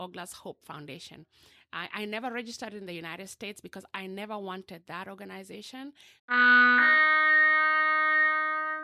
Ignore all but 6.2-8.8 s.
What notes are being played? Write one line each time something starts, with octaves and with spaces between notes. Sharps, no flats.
B3
D#4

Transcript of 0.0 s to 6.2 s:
Oglah's Hope Foundation. I, I never registered in the United States because I never wanted that organization